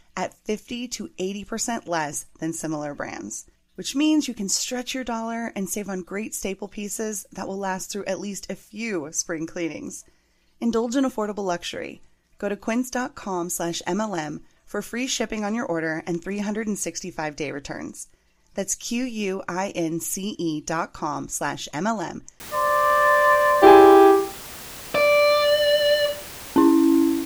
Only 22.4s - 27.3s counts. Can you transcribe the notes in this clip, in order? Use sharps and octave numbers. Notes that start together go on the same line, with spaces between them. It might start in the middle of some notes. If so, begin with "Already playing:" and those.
C5 D5
E4 G4 G#4 G#5
D5
C#4 E4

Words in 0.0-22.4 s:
at 50 to 80% less than similar brands which means you can stretch your dollar and save on great staple pieces that will last through at least a few spring cleanings. Indulge in affordable luxury. Go to quince.com slash MLM for free shipping on your order and 365 day returns. That's Q-U-I-N-C-E dot com slash MLM